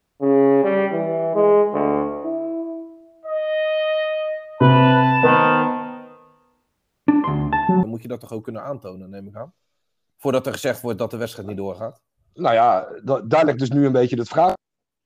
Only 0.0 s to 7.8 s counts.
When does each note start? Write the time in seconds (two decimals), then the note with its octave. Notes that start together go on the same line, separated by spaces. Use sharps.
0.22 C#3
0.64 G3
0.92 E3
1.35 G#3
1.73 D2
2.25 E4
3.25 D#5
4.61 C3 B4 A5
5.23 D#3 B3 C5
7.08 D4
7.24 D2 C6
7.53 A5
7.69 F#3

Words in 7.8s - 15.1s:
Dan moet je dat toch ook kunnen aantonen, neem ik aan. Voordat er gezegd wordt dat de wedstrijd niet doorgaat. Nou ja, daar ligt dus nu een beetje de vraag.